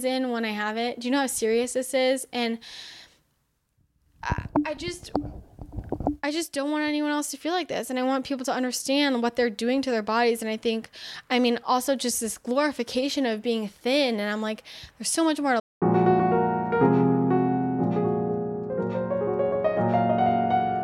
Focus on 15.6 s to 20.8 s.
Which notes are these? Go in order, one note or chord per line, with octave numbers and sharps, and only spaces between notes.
A#2 F3 G#3 F#4
F#4
F#4
F#4
A#4
A#4
C3 F3 G#3 G#4
F#4
A#2 F3 G#3
G#4
F#4
G#4
C5
A#2 F#3 A#4
C5
C#5
G#4
F#4
C#5
C#5
D#5
A#2 F#3 D#5
F5
D#5
F#5
F5
F#5